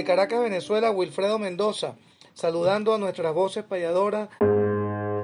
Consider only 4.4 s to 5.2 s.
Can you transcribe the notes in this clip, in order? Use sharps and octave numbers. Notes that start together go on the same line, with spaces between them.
G#2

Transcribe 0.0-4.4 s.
Caracas, Venezuela, Wilfredo Mendoza, saludando a nuestras voces payadoras